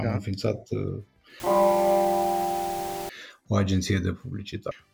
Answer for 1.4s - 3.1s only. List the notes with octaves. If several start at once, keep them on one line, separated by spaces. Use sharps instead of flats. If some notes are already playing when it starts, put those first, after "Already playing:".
F3 G3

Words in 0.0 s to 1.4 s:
am înființat uh,